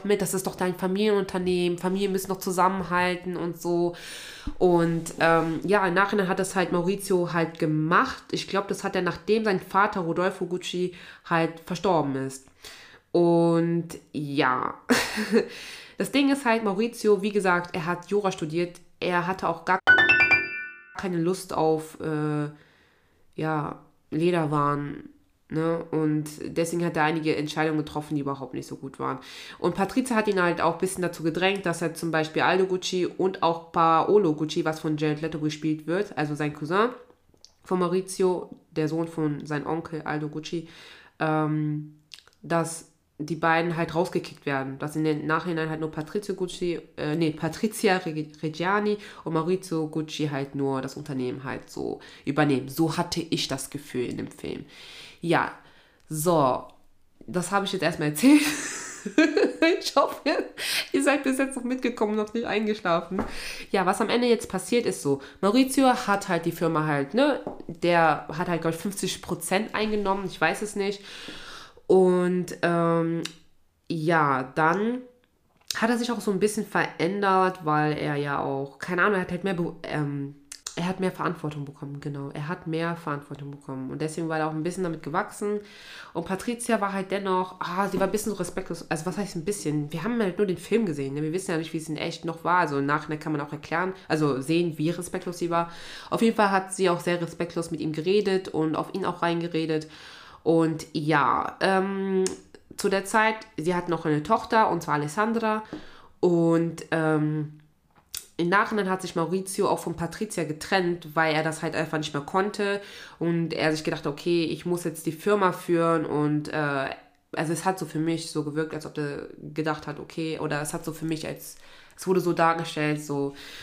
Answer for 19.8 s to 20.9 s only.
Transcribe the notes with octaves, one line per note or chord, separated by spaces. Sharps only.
F#6
A6
E7
D7
D7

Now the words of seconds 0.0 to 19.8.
mit, das ist doch dein Familienunternehmen, Familien müssen doch zusammenhalten und so und ähm, ja, im Nachhinein hat das halt Maurizio halt gemacht. Ich glaube, das hat er, nachdem sein Vater Rodolfo Gucci halt verstorben ist. Und ja, das Ding ist halt, Maurizio, wie gesagt, er hat Jura studiert er hatte auch gar